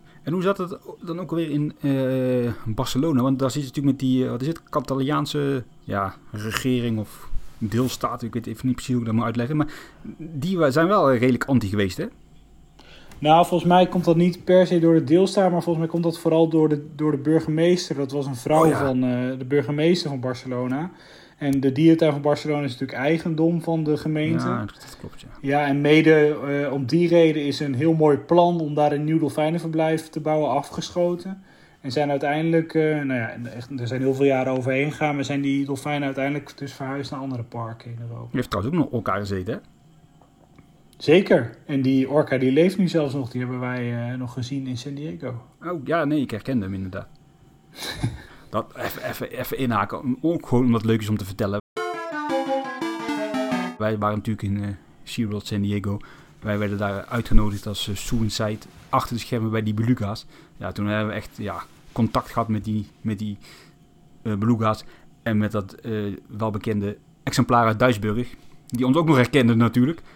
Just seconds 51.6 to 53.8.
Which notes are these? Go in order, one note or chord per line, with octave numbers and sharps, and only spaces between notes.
F4 A4
E4
D4
C4 E4
C4
B3
A3 E4
A3
D4
G#3
G#3 C4
F3 B3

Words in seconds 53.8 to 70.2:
Wij waren natuurlijk in eh SeaWorld San Diego. Wij werden daar uitgenodigd als uh, Suicide achter de schermen bij die beluga's. Ja, toen hebben we echt ja, contact gehad met die, met die beluga's. En met dat welbekende exemplaar uit Duisburg. Die ons ook nog herkende natuurlijk.